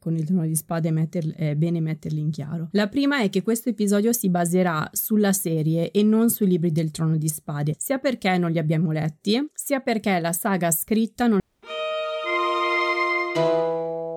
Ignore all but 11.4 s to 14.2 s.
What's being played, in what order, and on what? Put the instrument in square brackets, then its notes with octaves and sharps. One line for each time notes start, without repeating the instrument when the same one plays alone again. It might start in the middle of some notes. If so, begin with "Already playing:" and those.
[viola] A#4 D#5
[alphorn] F4 [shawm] C6
[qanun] E3 B4 B5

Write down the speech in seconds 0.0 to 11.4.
con il trono di spade metter, è bene metterli in chiaro. La prima è che questo episodio si baserà sulla serie e non sui libri del trono di spade, sia perché non li abbiamo letti, sia perché la saga scritta non